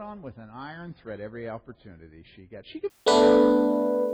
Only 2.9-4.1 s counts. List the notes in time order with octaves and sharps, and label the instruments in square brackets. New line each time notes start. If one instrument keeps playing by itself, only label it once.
[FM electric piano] A3 B3 D4 B4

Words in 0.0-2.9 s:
on with an iron thread every opportunity she gets. She could